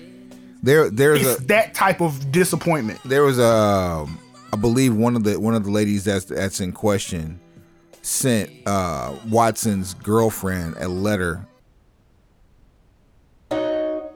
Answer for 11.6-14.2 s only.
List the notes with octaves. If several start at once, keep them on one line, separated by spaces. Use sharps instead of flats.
D#4 F#4 C#5 D#5